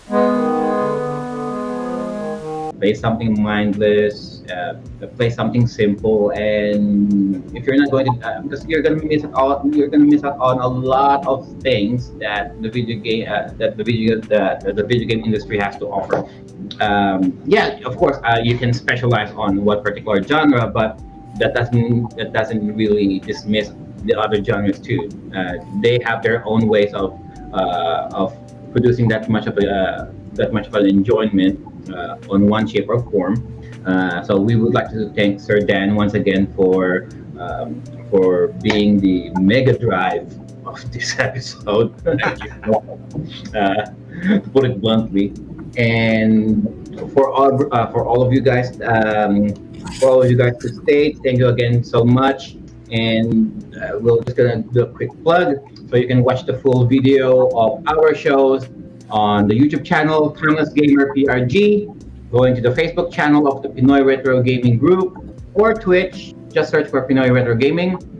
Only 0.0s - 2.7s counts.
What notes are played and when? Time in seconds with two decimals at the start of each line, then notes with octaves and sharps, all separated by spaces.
0.09 G#3 B3
0.33 D#3
0.55 G#3
0.77 D3
1.01 D3
1.24 D3
1.47 G#3
1.69 F3
1.91 G#3
2.14 D#3
2.37 D#3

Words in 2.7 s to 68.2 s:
play something mindless, uh, play something simple, and if you're not going to, uh, because you're gonna miss out, you're gonna miss out on a lot of things that the video game, uh, that the video, that the video game industry has to offer. Um, yeah, of course, uh, you can specialize on what particular genre, but that doesn't that doesn't really dismiss the other genres too. Uh, they have their own ways of uh, of producing that much of a that much of an enjoyment on one shape or form. Uh, so we would like to thank Sir Dan once again for um, for being the Mega Drive of this episode. uh, to put it bluntly, and for all uh, for all of you guys, um, for all of you guys to stay, thank you again so much. And uh, we're just gonna do a quick plug, so you can watch the full video of our shows on the YouTube channel Timeless Gamer PRG, going to the Facebook channel of the Pinoy Retro Gaming Group, or Twitch. Just search for Pinoy Retro Gaming,